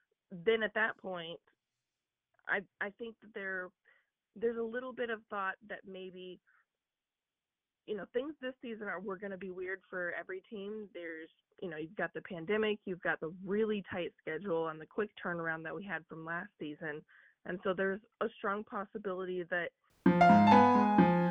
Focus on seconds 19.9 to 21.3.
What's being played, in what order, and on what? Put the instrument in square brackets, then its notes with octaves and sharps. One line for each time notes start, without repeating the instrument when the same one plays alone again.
[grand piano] F3
F5
G#2
A5
B3 G#5
G#3
F3